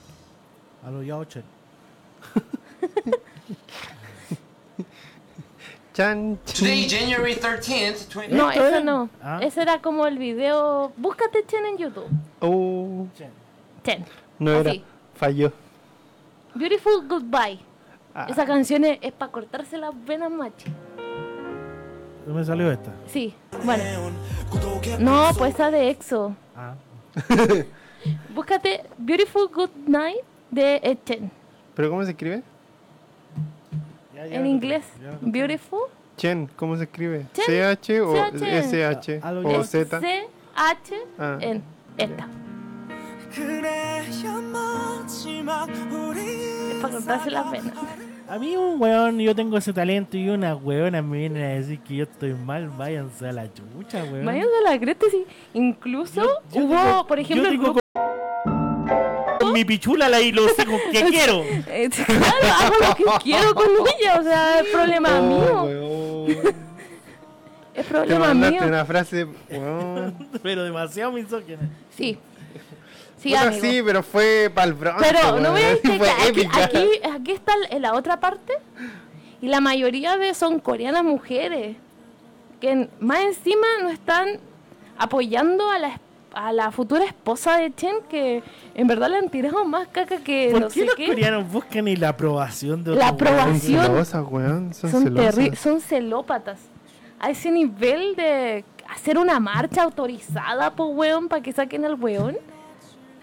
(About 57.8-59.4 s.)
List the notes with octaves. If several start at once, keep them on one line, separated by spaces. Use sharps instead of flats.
B4 F5 A#5
A1 D#2 D4 E6
C5 E5 F#5 G5 A5 B6
D5 D#5 F#5 C#6 A6